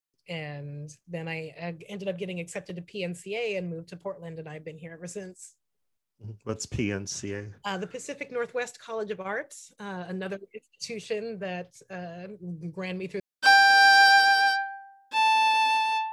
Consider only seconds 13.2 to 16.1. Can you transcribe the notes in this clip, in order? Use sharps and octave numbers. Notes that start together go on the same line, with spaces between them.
G5
A5